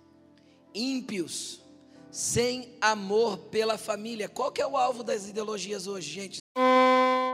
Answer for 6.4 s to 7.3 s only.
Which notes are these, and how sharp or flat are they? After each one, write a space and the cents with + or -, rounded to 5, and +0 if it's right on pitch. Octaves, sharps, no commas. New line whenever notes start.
C4 -35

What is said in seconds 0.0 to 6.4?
ímpios, sem amor pela família. Qual que é o alvo das ideologias hoje, gente?